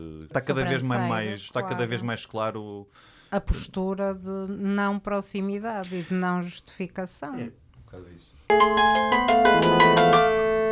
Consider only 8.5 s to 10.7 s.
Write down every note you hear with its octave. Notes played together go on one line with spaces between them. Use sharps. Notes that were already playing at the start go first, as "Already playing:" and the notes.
Already playing: A3 G#4
C6
G#5
C5
B3 B5
A3 F5
G#3 B4
E3
F3 B4
B3
A3 B5
A3 F5
A3 D6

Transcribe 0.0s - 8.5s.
está cada vez mais, mais- está cada claro. vez mais claro. A postura de não proximidade e de não justificação. É, um bocado isso.